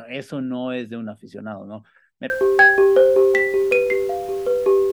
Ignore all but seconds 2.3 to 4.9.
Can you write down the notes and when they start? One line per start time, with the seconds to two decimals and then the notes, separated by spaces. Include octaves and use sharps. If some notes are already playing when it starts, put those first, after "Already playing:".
Already playing: C5 G6
2.41 G4
2.59 G5 G#6
2.78 G4
2.96 C5
3.16 G4
3.34 G5 B6
3.54 G4
3.71 B4 D#7
3.90 G4 C7
4.09 F5
4.29 G4
4.46 B4
4.66 G4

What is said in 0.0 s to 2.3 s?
eso no es de un aficionado, ¿no? Me